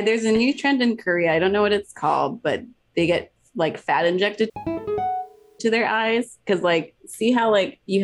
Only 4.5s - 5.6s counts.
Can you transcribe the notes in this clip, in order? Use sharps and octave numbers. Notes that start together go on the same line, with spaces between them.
G#5
E4
A4
G#4
F#5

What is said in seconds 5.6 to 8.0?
to their eyes because like see how like you